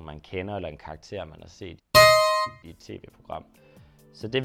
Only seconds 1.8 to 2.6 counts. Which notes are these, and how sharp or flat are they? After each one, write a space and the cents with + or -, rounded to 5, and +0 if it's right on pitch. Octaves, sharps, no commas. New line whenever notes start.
D#5 +10 C6 +0